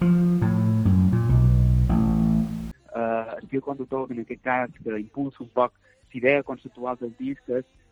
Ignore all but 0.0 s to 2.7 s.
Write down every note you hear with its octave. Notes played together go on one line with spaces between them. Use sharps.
F3
A2
F#2
A#2
B1
A1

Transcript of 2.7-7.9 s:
eh, el fil conductor, en aquest cas, que impulsa un poc l'idea conceptual del disc, és